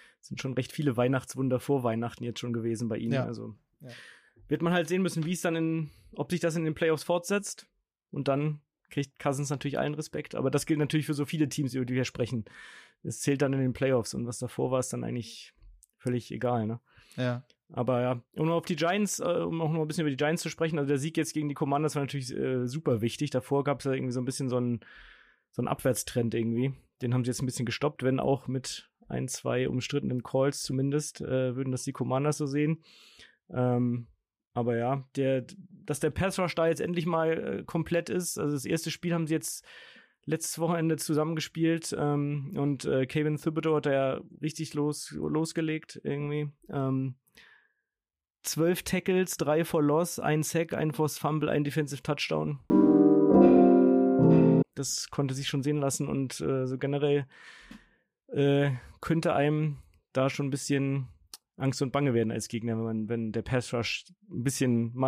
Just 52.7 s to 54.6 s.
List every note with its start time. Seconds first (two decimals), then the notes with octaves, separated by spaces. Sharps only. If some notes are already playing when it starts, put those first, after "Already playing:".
Already playing: D#3 G3 B3 D4
53.30 G3 C4 F4
54.19 C3 E3 A3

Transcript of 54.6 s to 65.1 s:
Das konnte sich schon sehen lassen und äh, so generell äh, könnte einem da schon ein bisschen Angst und Bange werden als Gegner, wenn man, wenn der Pass Rush ein bisschen, mal